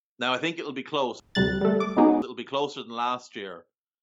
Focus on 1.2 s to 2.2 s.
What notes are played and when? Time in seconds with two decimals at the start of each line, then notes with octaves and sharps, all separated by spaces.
1.35 D2 C3 G3 F#6 A6
1.61 G3 A3
1.80 D6
1.97 G#3 B3 C#4 D#4 F#4 G#4